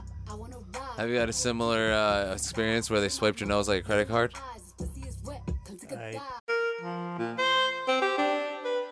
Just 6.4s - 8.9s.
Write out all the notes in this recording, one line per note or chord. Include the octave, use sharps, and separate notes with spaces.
A#4
F3
A#2
C5
C4
G4
D4
B4